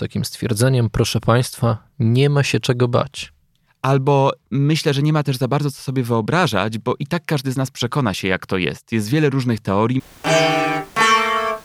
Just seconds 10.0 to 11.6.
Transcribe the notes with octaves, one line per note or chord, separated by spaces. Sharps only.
D3 D#3 G4
A3 A#3 A4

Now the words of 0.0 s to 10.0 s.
takim stwierdzeniem. Proszę Państwa, nie ma się czego bać. Albo myślę, że nie ma też za bardzo co sobie wyobrażać, bo i tak każdy z nas przekona się, jak to jest. Jest wiele różnych teorii